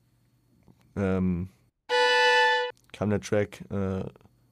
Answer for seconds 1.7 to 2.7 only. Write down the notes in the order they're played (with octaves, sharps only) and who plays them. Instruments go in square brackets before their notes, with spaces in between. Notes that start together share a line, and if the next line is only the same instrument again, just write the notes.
[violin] B4 [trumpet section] A5